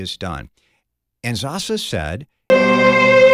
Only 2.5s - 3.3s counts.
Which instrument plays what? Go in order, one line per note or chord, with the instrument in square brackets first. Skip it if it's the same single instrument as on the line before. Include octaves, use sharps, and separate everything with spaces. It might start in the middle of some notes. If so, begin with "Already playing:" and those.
Already playing: [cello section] B2 G3 C5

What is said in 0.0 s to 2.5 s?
has done. And Sasse said,